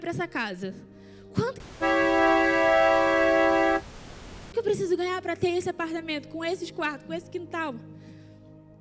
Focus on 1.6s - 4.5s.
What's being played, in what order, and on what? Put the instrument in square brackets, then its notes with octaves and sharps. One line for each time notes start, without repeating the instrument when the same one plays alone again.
[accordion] E4 G4 C#5 E5